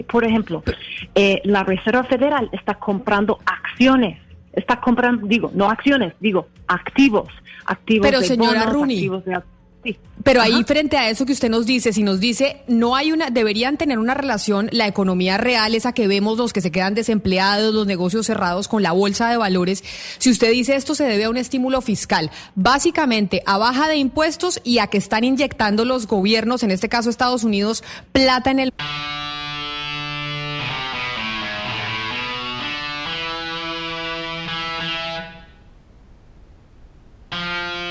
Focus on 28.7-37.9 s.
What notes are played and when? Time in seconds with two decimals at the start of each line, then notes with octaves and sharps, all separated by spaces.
28.80 D3
30.60 B2
30.70 C3
30.93 B2
31.17 A2
31.41 G#2
31.64 B2
31.72 A2
31.79 G#2
31.86 A2
32.11 B2
32.59 D3
33.07 E3
34.48 E3
34.80 E3
37.32 F3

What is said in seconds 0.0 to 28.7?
Por ejemplo, eh, la Reserva Federal está comprando acciones, está comprando, digo, no acciones, digo, activos, activos Pero, de señora bonos, Rooney, activos de... sí. Pero ahí Ajá. frente a eso que usted nos dice, si nos dice no hay una, deberían tener una relación la economía real, esa que vemos los que se quedan desempleados, los negocios cerrados con la bolsa de valores. Si usted dice esto se debe a un estímulo fiscal, básicamente a baja de impuestos y a que están inyectando los gobiernos, en este caso Estados Unidos, plata en el